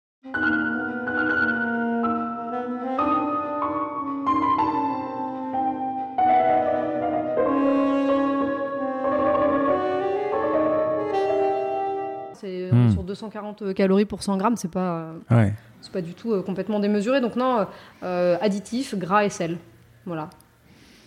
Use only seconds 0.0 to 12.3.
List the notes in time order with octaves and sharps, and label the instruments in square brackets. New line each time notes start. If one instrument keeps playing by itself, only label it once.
[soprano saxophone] C4
[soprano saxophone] B3 [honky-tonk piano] F#6
[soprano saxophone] A#3 [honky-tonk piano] F6
[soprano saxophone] B3
[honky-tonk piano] F#6
F6
F#6
[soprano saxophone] A#3 [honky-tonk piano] F6
[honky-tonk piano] E6
[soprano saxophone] A#3
B3
B3
C4
[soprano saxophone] D4 [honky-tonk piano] D#6
[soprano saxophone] D4
[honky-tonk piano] C#6
[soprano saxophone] C#4
[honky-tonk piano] C6
B5
[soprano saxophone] D4 [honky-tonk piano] A5
[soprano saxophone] C#4
C4
[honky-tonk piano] G5
[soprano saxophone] B3 [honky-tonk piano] F#5
[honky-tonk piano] E5
E5
D#5
D5
D5
F5
D#5
C5
[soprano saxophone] C#4 [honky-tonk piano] C#5
[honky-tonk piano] C#5
C#5
[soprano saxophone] C4
[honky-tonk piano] C#5
D5
C#5
D5
[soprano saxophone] C#4 [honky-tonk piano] C#5
[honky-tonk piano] D5
C#5
[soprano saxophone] F#4 [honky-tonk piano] D5
[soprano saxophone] G4
G#4
[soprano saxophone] A4 [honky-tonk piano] C#5
[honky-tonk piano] D5
D#5
D#5
[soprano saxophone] G#4
G4
[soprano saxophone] G4 [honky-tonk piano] E5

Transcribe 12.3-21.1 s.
C'est est sur 240 calories pour 100 grammes. C'est pas, Ouais. c'est pas du tout euh, complètement démesuré. Donc non, euh, additifs, gras et sel. Voilà.